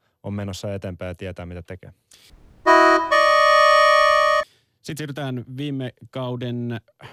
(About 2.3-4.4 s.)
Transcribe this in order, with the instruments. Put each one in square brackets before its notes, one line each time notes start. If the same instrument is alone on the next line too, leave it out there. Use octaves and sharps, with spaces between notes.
[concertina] E4 F#4 D#5
D5 D#5 C#6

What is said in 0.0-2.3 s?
on menossa eteenpäin ja tietää, mitä tekee.